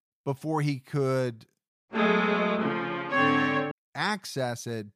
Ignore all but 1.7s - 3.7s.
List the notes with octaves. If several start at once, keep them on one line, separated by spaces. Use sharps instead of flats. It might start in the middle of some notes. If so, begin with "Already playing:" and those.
F#3 G#3 A3 B3
C#3 F3
G#2 D3 C4 C#5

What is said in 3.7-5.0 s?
access it.